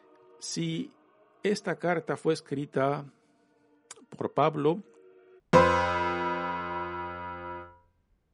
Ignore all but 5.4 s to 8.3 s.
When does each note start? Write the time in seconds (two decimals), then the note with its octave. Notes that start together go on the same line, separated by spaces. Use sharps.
5.53 F2 B4 C5